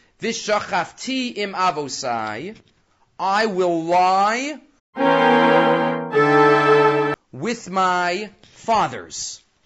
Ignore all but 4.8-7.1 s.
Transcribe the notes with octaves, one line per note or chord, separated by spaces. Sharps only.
E3 B3 C#4 A#4 G5 C6
D3 D#4 A4 E5 G5 A5